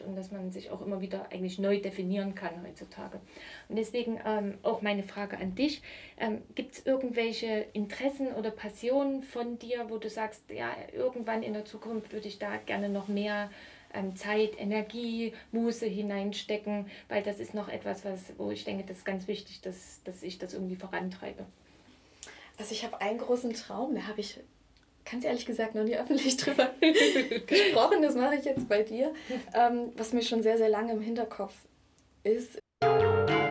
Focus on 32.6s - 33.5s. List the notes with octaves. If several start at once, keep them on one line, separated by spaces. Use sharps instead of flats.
C3 G#4 A4 F5
G2 A#4
D3 G#3 E4 F#4 F5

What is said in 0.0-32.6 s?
und dass man sich auch immer wieder eigentlich neu definieren kann heutzutage. Und deswegen ähm, auch meine Frage an dich. Ähm, Gibt es irgendwelche Interessen oder Passionen von dir, wo du sagst, ja, irgendwann in der Zukunft würde ich da gerne noch mehr ähm, Zeit, Energie, Muße hineinstecken, weil das ist noch etwas, was, wo ich denke, das ist ganz wichtig, dass, dass ich das irgendwie vorantreibe. Also ich habe einen großen Traum, da habe ich ganz ehrlich gesagt noch nie öffentlich drüber gesprochen. Das mache ich jetzt bei dir. Ähm, was mir schon sehr, sehr lange im Hinterkopf ist,